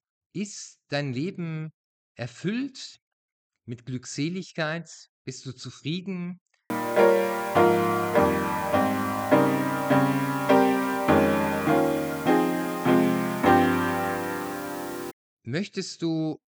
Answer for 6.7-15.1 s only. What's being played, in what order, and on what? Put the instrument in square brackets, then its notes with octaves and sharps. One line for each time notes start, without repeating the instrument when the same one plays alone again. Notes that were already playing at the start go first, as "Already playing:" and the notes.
Already playing: [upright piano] A#2 G3 A#3 D#4
G3 A#3 F4 A#4 C#5
G#2 F3 A#3 F4 A#4
F2 D#3 G3 A#3
G#2 G3 C4
C#3 G3 C4 D#4 A#4
C#3 G3 C4
G3 C4 G4 A#4
F2 D#3 G#3 C#4
D#3 A#3 C#4 F4
F3 C4 D#4 G#4
C3 F3 G#3 C4
G2 F3 C4 G4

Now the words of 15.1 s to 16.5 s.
Möchtest du